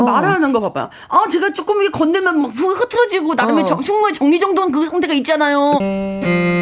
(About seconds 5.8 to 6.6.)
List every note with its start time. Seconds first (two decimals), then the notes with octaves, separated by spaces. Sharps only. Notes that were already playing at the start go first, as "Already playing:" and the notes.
Already playing: G3
6.23 F3